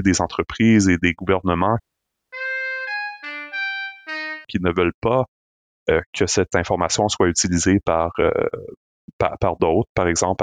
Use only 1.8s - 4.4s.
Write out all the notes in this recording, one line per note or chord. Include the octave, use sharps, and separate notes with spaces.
C5
G#5
D4
G5
D#4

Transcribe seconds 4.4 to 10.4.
qui ne veulent pas euh, que cette information soit utilisée par, par, par d'autres, par exemple